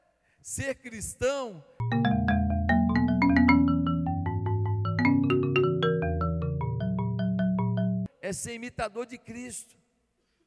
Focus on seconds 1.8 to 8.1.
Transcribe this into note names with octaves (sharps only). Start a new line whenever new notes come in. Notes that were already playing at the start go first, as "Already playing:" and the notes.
Already playing: A#2
C#3 A#3
G#3
E2
E2 G#3
E2
F#3 A#3
B2
B3
F#3
C#4
E2
B3
E3 C#4
E3
E3
F#2
G#2
G#2
G#2
E3
B3
C#3 C#4
C#3
F#4
C#3
F#4
E3
E3 A#4
E2
E3
C#3
A#2
F#3
A#2
F#3
F#3
A#2
F#3